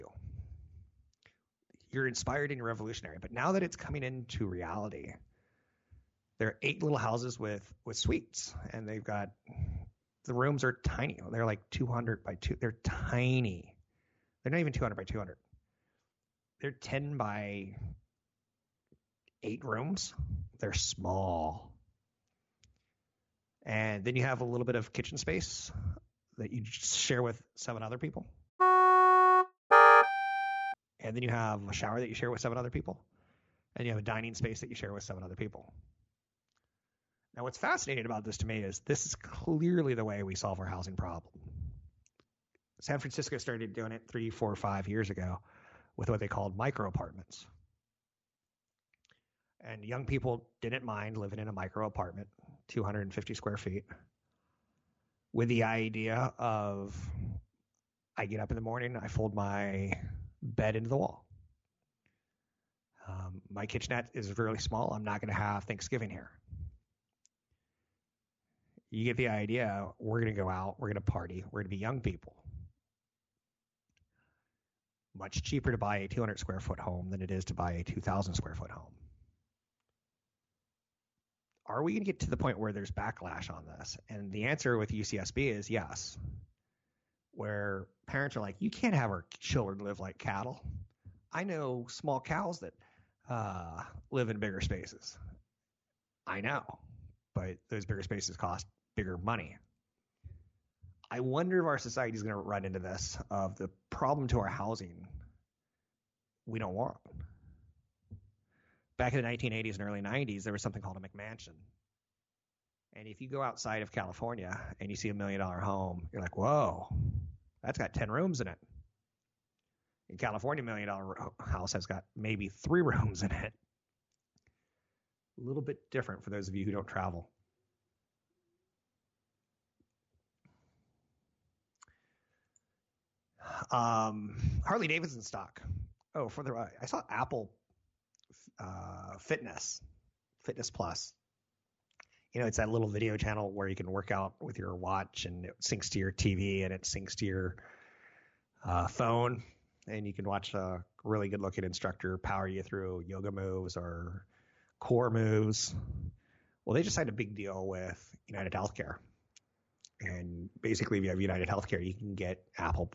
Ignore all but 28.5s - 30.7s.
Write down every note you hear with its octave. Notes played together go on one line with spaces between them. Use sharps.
F#4
G#4 A#4 D5 G5 G#5
G5